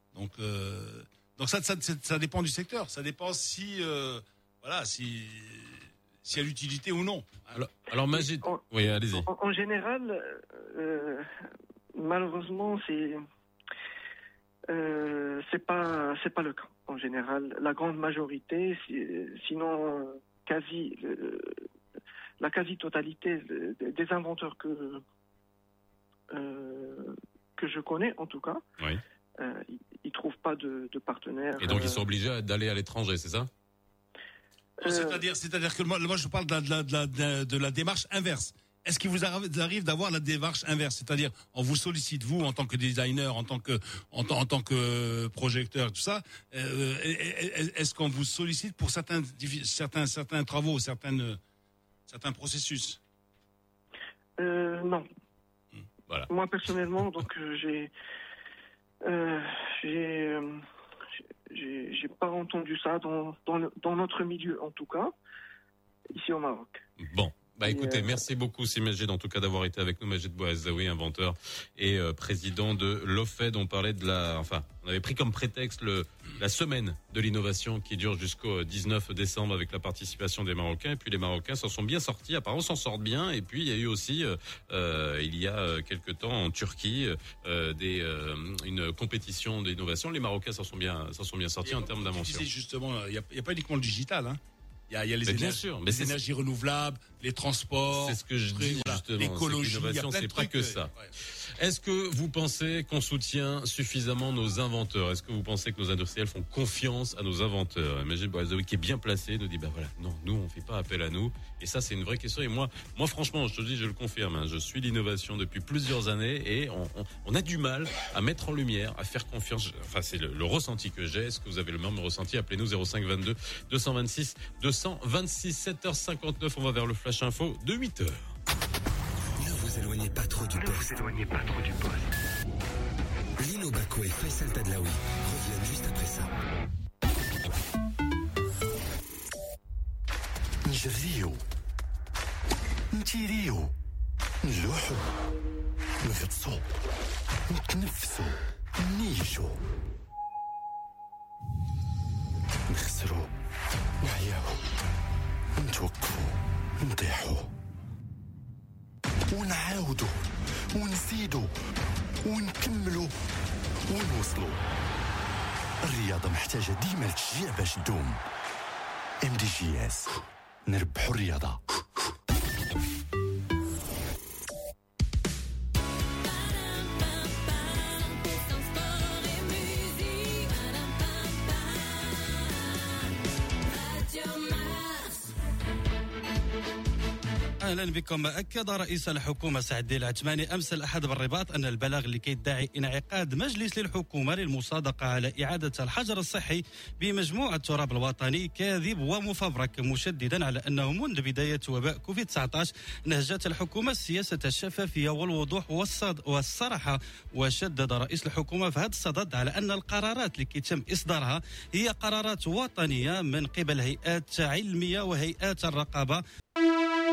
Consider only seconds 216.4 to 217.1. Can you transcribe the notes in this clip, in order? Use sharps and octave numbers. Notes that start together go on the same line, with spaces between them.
E4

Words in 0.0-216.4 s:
Donc euh, donc ça, ça, ça dépend du secteur. Ça dépend si voilà si s'il y a l'utilité ou non. Alors, alors Magid, oui, allez-y. En, général, euh, malheureusement, c'est euh, c'est pas c'est pas le cas. En général, la grande majorité, sinon quasi la quasi-totalité des inventeurs que euh, que je connais, en tout cas, oui. ils, trouvent pas de, de partenaire. Et donc ils sont obligés d'aller à l'étranger, c'est ça? C'est-à-dire, c'est-à-dire que moi, moi, je parle de la, de la, de la démarche inverse. Est-ce qu'il vous arrive d'avoir la démarche inverse, c'est-à-dire on vous sollicite vous en tant que designer, en tant que en, en tant que projecteur, tout ça. Euh, Est-ce qu'on vous sollicite pour certains certains certains travaux, certaines certains processus? Euh, Non. Hmm. Voilà. Moi personnellement, donc euh, j'ai euh, j'ai euh, j'ai pas entendu ça dans, dans, dans notre milieu en tout cas ici au Maroc. Bon. Bah écoutez, euh, merci beaucoup Simaged en tout cas d'avoir été avec nous, Majid Bouazaoui, inventeur et euh, président de l'OFED. On parlait de la, enfin, on avait pris comme prétexte le la semaine de l'innovation qui dure jusqu'au 19 décembre avec la participation des Marocains. Et puis les Marocains s'en sont bien sortis, apparemment s'en sortent bien. Et puis il y a eu aussi, euh, il y a quelque temps en Turquie, des une compétition d'innovation. Les Marocains s'en sont bien, s'en sont bien sortis en termes d'invention. Justement, il n'y a, a, pas uniquement le digital. Hein. Il y a, il y a les, énergies, sûr, mais les énergies renouvelables, les transports. C'est ce que je dis justement. L'écologie, c'est pas que ça. Est-ce que vous pensez qu'on soutient suffisamment nos inventeurs? Est-ce que vous pensez que nos industriels font confiance à nos inventeurs? Imagine Boazaoui qui est bien placé nous dit bah voilà non nous on fait pas appel à nous et ça c'est une vraie question et moi moi franchement je te dis je le confirme hein, je suis l'innovation depuis plusieurs années et on, on, on, a du mal à mettre en lumière à faire confiance enfin c'est le, le, ressenti que j'ai est-ce que vous avez le même ressenti? Appelez-nous 05 22 226 200 126 7h59. On va vers le flash info de 8h. Ne vous éloignez pas trop du poste. Ne vous éloignez pas trop du poste. Lino Baco et Faisal Tadlaoui reviennent juste après ça. نجريو نتيريو نلوحو نغطسو نتنفسو نيشو نخسرو نحياه نتوقفو نطيحو ونعاودو ونزيدو ونكملو ونوصلو الرياضة محتاجة ديما لتشجيع باش تدوم. ام دي جي اس نربحو الرياضة. أهلا بكم. أكد رئيس الحكومة سعد الدين العثماني أمس الأحد بالرباط أن البلاغ اللي كيدعي انعقاد مجلس للحكومة للمصادقة على إعادة الحجر الصحي بمجموعة التراب الوطني كاذب ومفبرك مشددا على أنه منذ بداية وباء كوفيد 19 نهجت الحكومة سياسه الشفافية والوضوح والصد والصراحة وشدد رئيس الحكومة في هذا الصدد على أن القرارات اللي كيتم إصدارها هي قرارات وطنية من قبل هيئات علمية وهيئات الرقابة